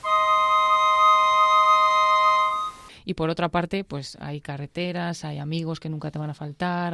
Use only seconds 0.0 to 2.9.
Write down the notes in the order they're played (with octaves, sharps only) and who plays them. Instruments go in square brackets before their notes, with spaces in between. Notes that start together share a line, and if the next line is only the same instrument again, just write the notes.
[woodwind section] D#5 C6 D#6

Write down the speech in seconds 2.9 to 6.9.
Y por otra parte, pues hay carreteras, hay amigos que nunca te van a faltar,